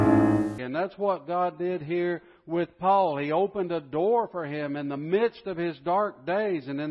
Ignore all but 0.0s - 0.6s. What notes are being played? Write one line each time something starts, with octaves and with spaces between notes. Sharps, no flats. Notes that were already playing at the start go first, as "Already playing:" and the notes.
Already playing: A1 G#2 G#3 C#4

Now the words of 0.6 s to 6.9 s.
And that's what God did here with Paul. He opened a door for him in the midst of his dark days and in